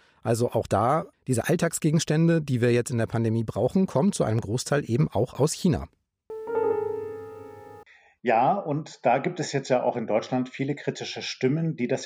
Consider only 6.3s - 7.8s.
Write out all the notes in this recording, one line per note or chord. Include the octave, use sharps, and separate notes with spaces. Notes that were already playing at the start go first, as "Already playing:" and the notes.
Already playing: A4
A#4
A4
G#4
A4